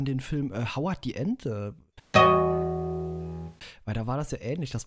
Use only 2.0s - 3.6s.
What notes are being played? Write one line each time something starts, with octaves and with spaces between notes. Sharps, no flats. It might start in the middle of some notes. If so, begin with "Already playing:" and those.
E2 F#4 D#5